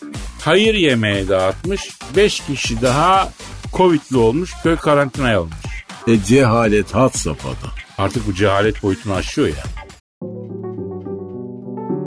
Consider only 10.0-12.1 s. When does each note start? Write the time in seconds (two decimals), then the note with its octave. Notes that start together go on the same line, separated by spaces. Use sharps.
10.21 A2 F#3 C5
10.35 B4
10.49 A2 F#3 G4
10.63 F#4
10.78 G2 F#3 G4
10.91 F#4
11.05 G2 F#3 G4
11.19 F#4
11.33 B2 G3
11.62 B2 G3
11.77 A4
11.89 D3 F#3 G4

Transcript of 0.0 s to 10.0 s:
hayır yemeği dağıtmış. 5 kişi daha Covid'li olmuş köy karantinaya alınmış. E cehalet had safhada. Artık bu cehalet boyutunu aşıyor ya.